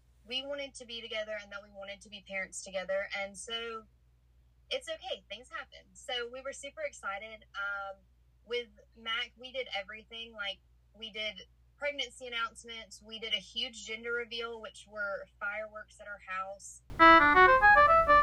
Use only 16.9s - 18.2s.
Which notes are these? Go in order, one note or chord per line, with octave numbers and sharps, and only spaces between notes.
E4
D4
F#4
C5
G#5
D5
E5
D5